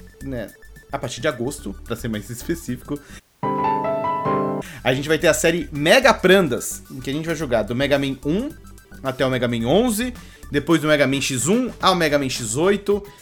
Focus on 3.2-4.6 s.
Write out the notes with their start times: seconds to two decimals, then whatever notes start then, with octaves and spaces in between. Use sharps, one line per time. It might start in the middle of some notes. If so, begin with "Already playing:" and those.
3.43 D3 G3 C4 B5
3.58 B5
3.64 A5
3.84 E5
4.04 B5
4.25 D3 G3 C4 C6